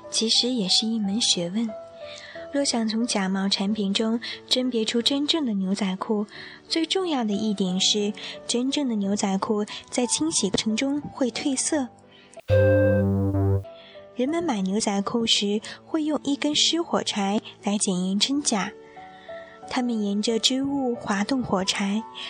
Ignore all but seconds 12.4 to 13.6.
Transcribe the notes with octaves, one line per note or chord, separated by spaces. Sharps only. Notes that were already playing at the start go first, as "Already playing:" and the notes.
G2 C5
G2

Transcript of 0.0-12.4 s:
其实也是一门学问。若想从假冒产品中甄别出真正的牛仔裤，最重要的一点是，真正的牛仔裤在清洗过程中会褪色。